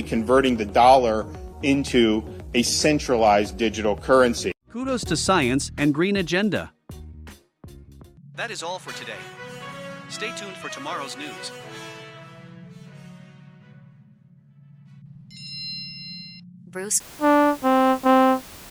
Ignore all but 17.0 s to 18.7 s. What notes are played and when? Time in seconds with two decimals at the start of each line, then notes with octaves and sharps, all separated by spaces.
17.22 D4
17.64 C4
18.05 C4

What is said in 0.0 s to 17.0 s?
converting the dollar into a centralized digital currency. Kudos to science and green agenda. That is all for today. Stay tuned for tomorrow's news. Bruce